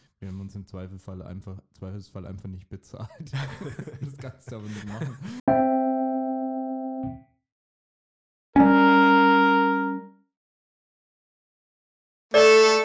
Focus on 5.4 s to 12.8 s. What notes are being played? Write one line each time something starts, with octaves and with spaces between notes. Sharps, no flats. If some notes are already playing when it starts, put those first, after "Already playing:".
C4 E5 G5
G3 C#4 A#4
A3 A4 D5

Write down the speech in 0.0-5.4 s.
Wir haben uns im Zweifelsfall einfach, Zweifelsfall einfach nicht bezahlt. das kannst du aber nicht machen,